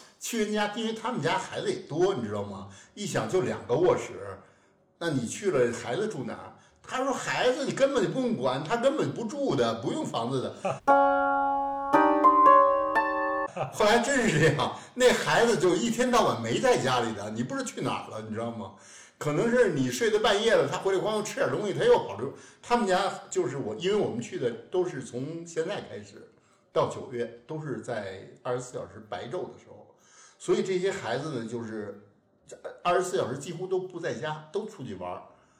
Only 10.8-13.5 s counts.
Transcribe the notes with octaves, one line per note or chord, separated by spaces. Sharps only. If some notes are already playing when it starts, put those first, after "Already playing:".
C#4 F#5
D4 D#4 G4 D5
C6
C#5
A5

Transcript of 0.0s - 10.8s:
去人家，因为他们家孩子也多，你知道吗？一想就两个卧室，那你去了，孩子住哪儿？他说孩子你根本就不用管，他根本不住的，不用房子的。